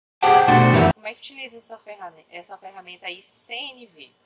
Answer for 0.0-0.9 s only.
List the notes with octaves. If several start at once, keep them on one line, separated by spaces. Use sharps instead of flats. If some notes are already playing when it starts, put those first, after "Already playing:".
G4 G#4 C5 F#5 G5 A5
B2 A3 D4 F#4 C5
F#2 E3 G4 A#4 B4 E5